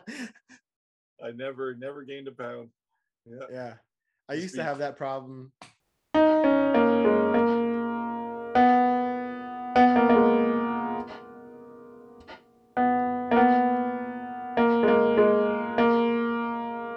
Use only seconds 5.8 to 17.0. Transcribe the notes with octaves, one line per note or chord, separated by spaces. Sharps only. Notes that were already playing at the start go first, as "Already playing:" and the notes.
D#4
C#4
A#3
G#3
A#3
B3
B3
A#3
A#3
G#3
B3
A#3
B3
A#3
G#3
A#3
G#3
A#3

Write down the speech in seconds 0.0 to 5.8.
I never never gained a pound. Yeah. yeah. I used to have that problem.